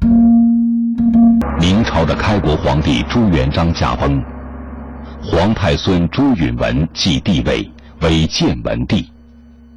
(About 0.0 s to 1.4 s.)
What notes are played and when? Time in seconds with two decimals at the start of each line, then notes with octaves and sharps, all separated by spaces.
0.02 A#3
0.98 A#3
1.13 A#3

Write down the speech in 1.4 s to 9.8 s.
明朝的开国皇帝朱元璋驾崩，皇太孙朱允文继帝位为建文帝。